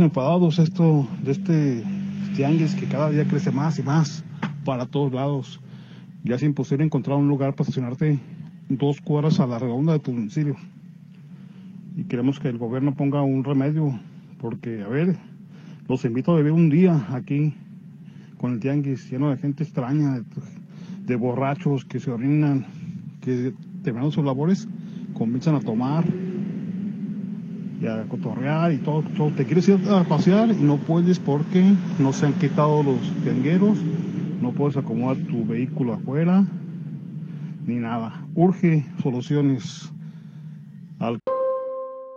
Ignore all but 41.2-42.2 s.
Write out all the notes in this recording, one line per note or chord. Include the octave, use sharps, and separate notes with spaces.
C5